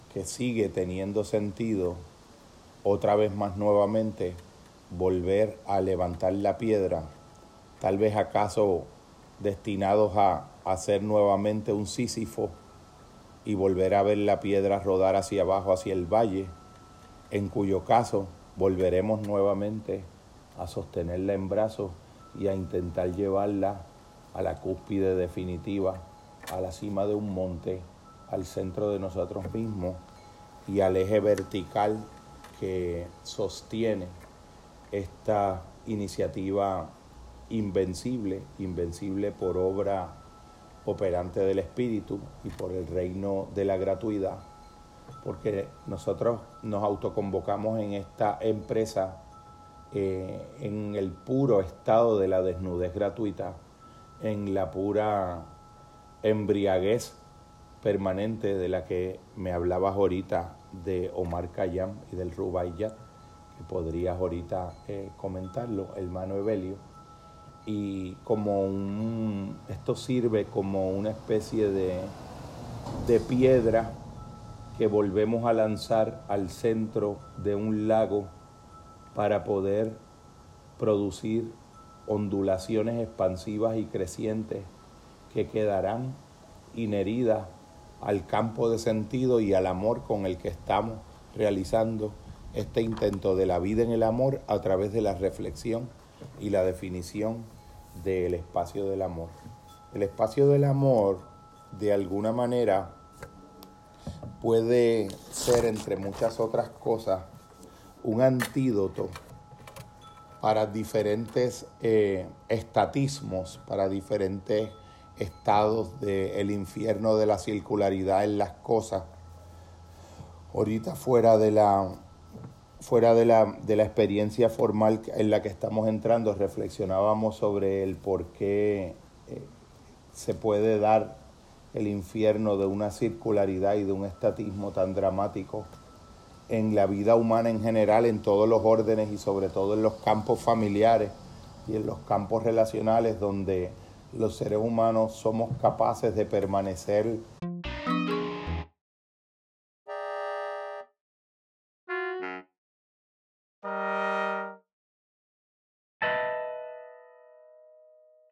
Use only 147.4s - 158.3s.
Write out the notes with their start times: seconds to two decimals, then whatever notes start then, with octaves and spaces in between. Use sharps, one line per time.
147.42 F3
147.65 B1 D4 D#4
147.87 F3 B3 D4 D#5 C#6
148.08 D2 G#3 G#4 A#4 C#6
148.47 E2
149.88 G#4 D5 E5 G5 A#5
151.89 F4 F#4
152.21 F#2
153.63 G3 A#4 D#5
156.02 B4 D#5 E5 A5